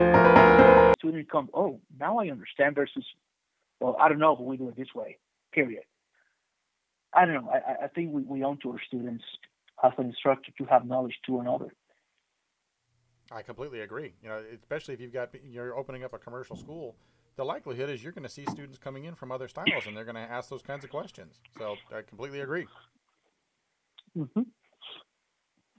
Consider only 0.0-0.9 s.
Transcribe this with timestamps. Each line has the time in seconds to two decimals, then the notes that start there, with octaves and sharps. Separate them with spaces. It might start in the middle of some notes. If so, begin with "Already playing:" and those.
Already playing: D2 F3 C5
0.14 D2 A#4
0.25 B4
0.36 D2 A#4
0.59 D2 C5
0.67 B4
0.77 A#4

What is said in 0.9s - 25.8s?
student comes, oh, now I understand versus, well, I don't know, but we do it this way, period. I don't know. I, I think we, we owe to our students as an instructor to have knowledge to another. I completely agree. You know, especially if you've got you're opening up a commercial school, the likelihood is you're going to see students coming in from other styles and they're going to ask those kinds of questions. So I completely agree. Mm-hmm.